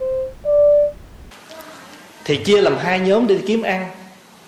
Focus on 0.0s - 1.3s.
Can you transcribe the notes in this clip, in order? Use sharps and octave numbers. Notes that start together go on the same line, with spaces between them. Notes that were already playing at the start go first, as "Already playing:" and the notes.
Already playing: C5
D5